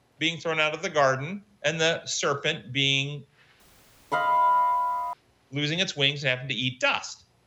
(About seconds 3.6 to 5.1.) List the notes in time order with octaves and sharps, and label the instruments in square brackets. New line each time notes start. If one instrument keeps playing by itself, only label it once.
[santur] D#5 F5 B5 C6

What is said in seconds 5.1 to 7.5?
losing its wings and having to eat dust,